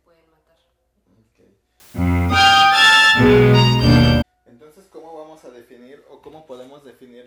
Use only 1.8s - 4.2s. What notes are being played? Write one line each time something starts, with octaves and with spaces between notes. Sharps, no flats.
F2
G5 D#6 F6 G6 G#6
A5 E6 F6 G#6 A6
B1 B2 G#3 B3
A#5
G1 D#2 B2 D4 G6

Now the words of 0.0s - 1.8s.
pueden matar. Okay.